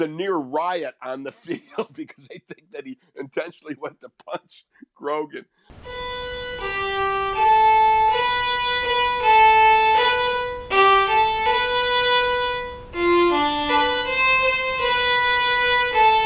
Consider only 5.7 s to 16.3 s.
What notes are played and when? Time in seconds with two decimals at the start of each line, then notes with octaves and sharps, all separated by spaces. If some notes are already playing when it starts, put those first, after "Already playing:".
5.86 B4
6.61 G4
7.35 A4
8.10 B4
8.84 B4
9.21 A4
9.96 B4
10.71 G4
11.09 A4
11.45 B4
12.94 F4
13.32 D4
13.69 B4
14.07 C5
14.44 C5
14.81 B4
15.93 A4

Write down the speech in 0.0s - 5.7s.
a near riot on the field because they think that he intentionally went to punch Grogan.